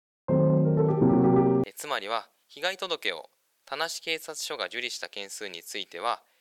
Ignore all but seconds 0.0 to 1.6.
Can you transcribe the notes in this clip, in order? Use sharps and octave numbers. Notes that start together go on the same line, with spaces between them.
D#3 F#3 A3 C4 C5
A#4
A4
G4
C3 F#3 A#3
G4
F#4
G4
G4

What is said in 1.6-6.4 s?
えー、つまりは被害届を田無警察署が受理した件数については、